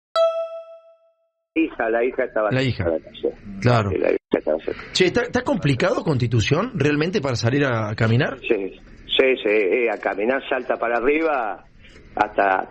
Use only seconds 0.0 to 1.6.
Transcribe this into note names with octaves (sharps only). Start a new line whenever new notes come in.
E5